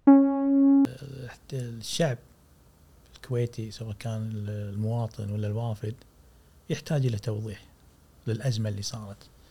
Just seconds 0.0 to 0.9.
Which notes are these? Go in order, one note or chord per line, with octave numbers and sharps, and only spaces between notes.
C#4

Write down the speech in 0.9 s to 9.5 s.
الشعب الكويتي سواء كان المواطن ولا الوافد يحتاج إلى توضيح للأزمة اللي صارت